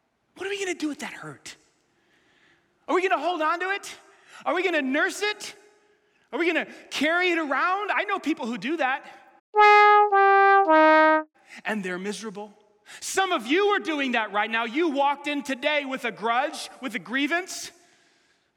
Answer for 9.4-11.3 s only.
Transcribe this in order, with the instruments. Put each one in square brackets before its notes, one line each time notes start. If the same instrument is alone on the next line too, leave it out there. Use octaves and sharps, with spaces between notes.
[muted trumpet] G#4
G4
D#4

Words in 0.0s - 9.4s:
What are we going to do with that hurt? Are we going to hold on to it? Are we going to nurse it? Are we going to carry it around? I know people who do that,